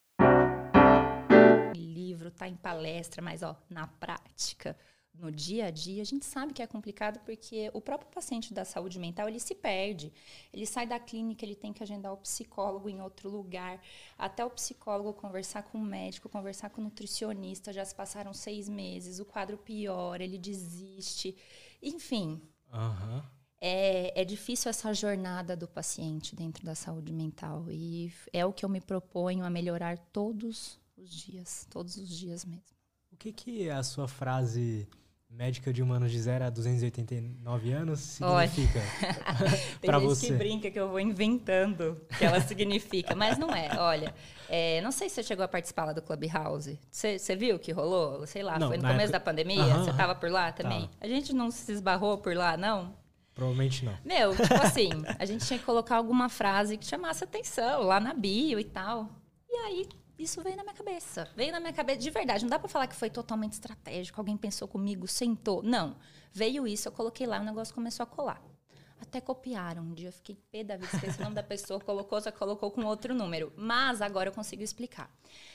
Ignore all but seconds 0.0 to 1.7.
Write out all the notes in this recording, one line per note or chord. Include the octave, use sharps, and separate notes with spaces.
C2 C3 G3 D4 F#4
C2 C3 G3 D4 A4
B2 A3 D4 G4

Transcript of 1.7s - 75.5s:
livro, tá em palestra, mas ó, na prática, no dia a dia, a gente sabe que é complicado porque o próprio paciente da saúde mental, ele se perde. Ele sai da clínica, ele tem que agendar o psicólogo em outro lugar, até o psicólogo conversar com o médico, conversar com o nutricionista, já se passaram seis meses, o quadro piora, ele desiste. Enfim, uhum. é, é difícil essa jornada do paciente dentro da saúde mental e é o que eu me proponho a melhorar todos os dias, todos os dias mesmo. O que, que é a sua frase médica de humanos de 0 a 289 anos significa para você? Tem gente que brinca que eu vou inventando o que ela significa, mas não é. Olha, é, não sei se você chegou a participar lá do Clubhouse. Você, você viu o que rolou? Sei lá, não, foi no começo época... da pandemia? Você estava por lá também? Tá. A gente não se esbarrou por lá, não? Provavelmente não. Meu, tipo assim, a gente tinha que colocar alguma frase que chamasse atenção lá na bio e tal. E aí isso veio na minha cabeça. Veio na minha cabeça de verdade. Não dá para falar que foi totalmente estratégico. Alguém pensou comigo, sentou. Não. Veio isso, eu coloquei lá, o negócio começou a colar. Até copiaram. Um dia eu fiquei pé da vida, esqueci o nome da pessoa, colocou, só colocou com outro número. Mas agora eu consigo explicar.